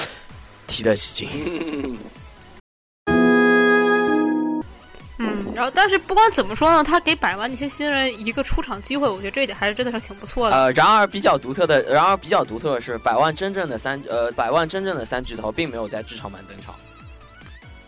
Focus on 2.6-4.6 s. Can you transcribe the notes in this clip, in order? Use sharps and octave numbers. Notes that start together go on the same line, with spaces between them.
F3 B3 E4 G#4
D#4